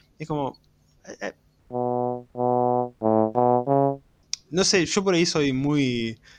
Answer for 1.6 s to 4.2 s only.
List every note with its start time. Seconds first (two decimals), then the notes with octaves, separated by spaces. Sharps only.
1.72 B2
2.37 B2
3.02 A2
3.35 B2
3.68 C#3